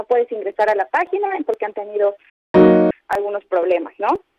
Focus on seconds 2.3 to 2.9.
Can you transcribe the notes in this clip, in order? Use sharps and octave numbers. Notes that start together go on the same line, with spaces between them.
F#3 A#3 D#4 F#4